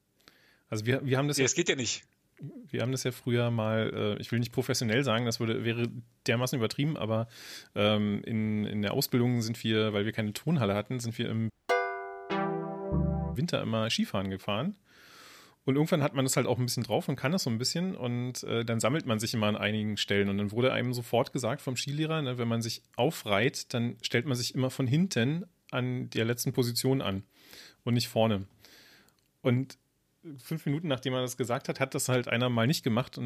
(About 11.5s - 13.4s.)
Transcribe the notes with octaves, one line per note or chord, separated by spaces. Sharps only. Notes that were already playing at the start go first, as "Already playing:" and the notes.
G4 B4 F5
E3 G3
D2 D3 F3